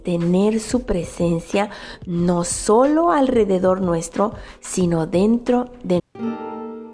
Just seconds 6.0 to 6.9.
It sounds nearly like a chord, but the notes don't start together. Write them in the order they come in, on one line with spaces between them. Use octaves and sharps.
G4 A#3 A4 D#4